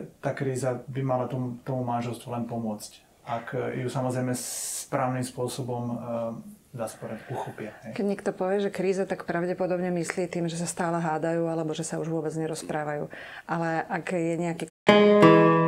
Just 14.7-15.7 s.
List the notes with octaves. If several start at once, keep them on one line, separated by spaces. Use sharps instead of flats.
G#3
E3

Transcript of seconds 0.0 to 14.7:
tá kríza by mala tomu, tomu manželstvu len pomôcť. Ak ju samozrejme správnym spôsobom uh, dá sa povedať, uchopia. Hej. Keď niekto povie, že kríza, tak pravdepodobne myslí tým, že sa stále hádajú alebo že sa už vôbec nerozprávajú. Ale ak je nejaký